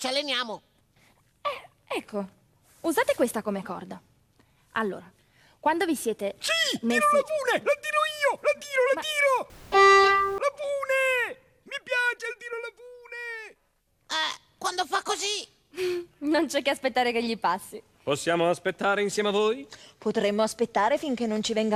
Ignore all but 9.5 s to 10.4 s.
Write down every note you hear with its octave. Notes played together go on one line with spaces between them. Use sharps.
G4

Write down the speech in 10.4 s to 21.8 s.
la pune! Mi piace il tiro la pune! Eh, quando fa così... non c'è che aspettare che gli passi. Possiamo aspettare insieme a voi? Potremmo aspettare finché non ci venga